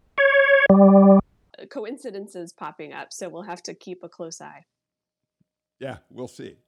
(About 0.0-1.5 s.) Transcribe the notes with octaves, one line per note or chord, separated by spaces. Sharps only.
C#5
G3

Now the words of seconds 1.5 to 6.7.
coincidences popping up. So we'll have to keep a close eye. Yeah, we'll see.